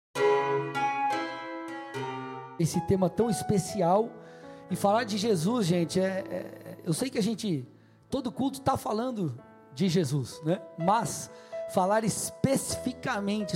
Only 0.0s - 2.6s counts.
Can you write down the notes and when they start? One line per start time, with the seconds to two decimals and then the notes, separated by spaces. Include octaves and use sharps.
0.15 C#3 E3 C#4 B4
0.75 C#4 G#5
1.10 E4 C5
1.68 C#4
1.94 C3 G#4 A#4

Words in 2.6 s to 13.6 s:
esse tema tão especial. E falar de Jesus, gente, é, é eu sei que a gente, todo culto está falando de Jesus, né? Mas falar especificamente